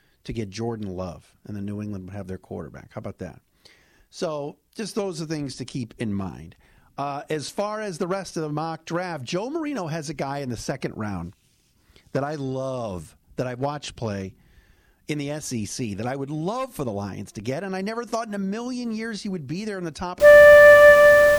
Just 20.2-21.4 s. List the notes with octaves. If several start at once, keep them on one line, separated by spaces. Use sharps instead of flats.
D5